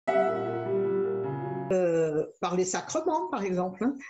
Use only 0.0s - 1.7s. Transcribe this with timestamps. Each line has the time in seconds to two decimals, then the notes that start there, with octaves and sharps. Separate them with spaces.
0.07 G3 E5 F#5
0.27 A#2
0.45 A#2
0.65 G3
0.84 G3
1.03 A#2
1.24 C#3
1.43 F#3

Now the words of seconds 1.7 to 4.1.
par les sacrements, par exemple. Hein.